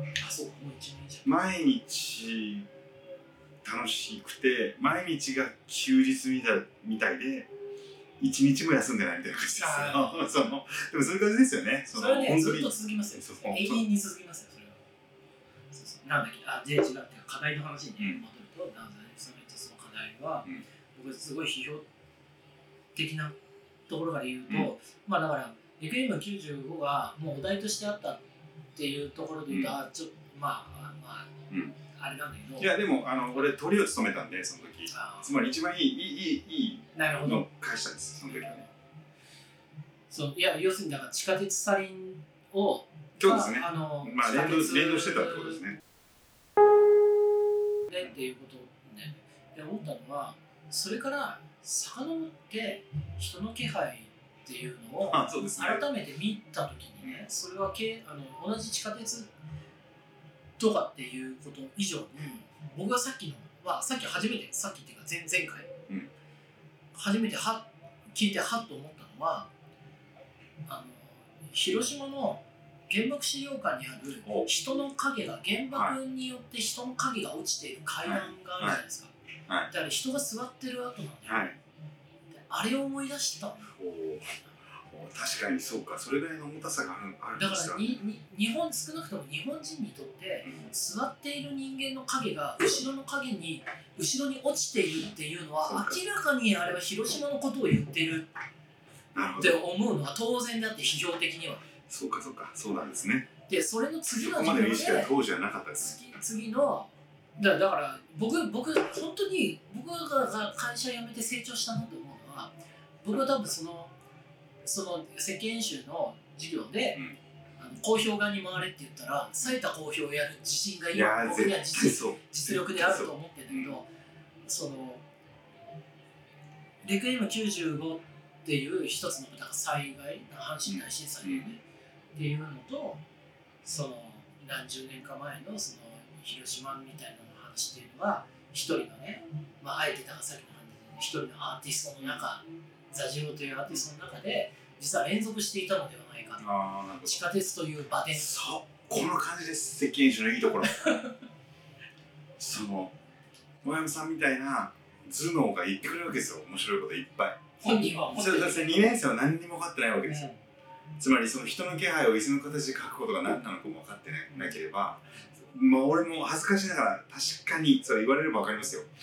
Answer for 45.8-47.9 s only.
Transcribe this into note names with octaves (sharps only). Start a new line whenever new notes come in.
G#4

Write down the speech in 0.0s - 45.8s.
あそうもう1年じゃ。毎日楽しくて毎日が休日みたいみたいで一日も休んでないみたいな感じですよ。そのでもそういう感じですよね。それはね、ずっと続きますよ。永遠に続きますよ、それは。そうそう。なんだっけ、あ、で、違う課題の話に戻ると、ダンザその課題は、うん、僕すごい批評的なところから言うと、うん、まあだから、リクエイム95がもうお題としてあったっ ていうところで言うと、うん、ちょっと、まあ、まあ、うん。あれなんだけど。いやでもあの俺鳥を務めたんでその時。つまり一番いいいいいいいいなるほど。会社ですその時はね。そういや要するにだから地下鉄サリンをそうですね。あの、まあ、連動連動してたってことですね。